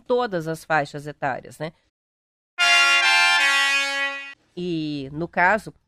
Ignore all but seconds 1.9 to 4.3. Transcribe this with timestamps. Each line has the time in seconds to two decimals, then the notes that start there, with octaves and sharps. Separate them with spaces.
2.60 C#4 F4 F5
3.02 F4 G5 A5
3.40 C#4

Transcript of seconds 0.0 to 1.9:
todas as faixas etárias, né?